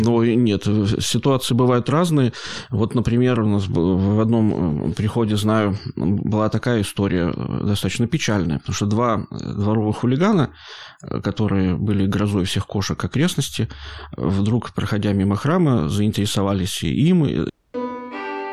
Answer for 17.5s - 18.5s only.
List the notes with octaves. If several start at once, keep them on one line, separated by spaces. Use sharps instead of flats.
B3
D4 G4